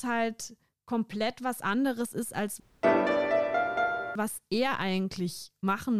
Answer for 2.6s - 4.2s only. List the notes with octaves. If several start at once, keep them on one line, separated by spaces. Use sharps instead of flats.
A2 G3 B3 D4 E5
D5
E5
F5
F5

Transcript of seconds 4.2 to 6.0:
was er eigentlich machen